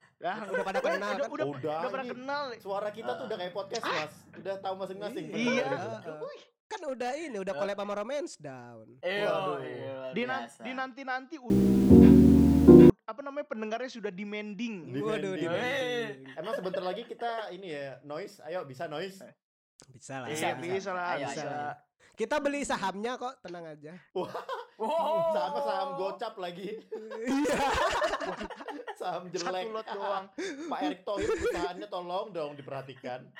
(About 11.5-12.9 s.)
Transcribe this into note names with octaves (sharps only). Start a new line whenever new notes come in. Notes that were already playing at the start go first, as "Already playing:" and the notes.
Already playing: C2 B2 G3 B3 D#4
D#2 C#3 F#3 A#3
D#3 F#3 B3 D4 F4